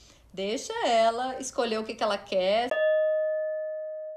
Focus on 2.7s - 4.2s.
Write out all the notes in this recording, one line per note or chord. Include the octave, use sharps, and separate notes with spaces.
D#5